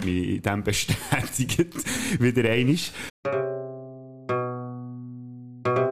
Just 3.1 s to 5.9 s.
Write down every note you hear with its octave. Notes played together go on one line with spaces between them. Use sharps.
C#3
C3
B2
B2
C3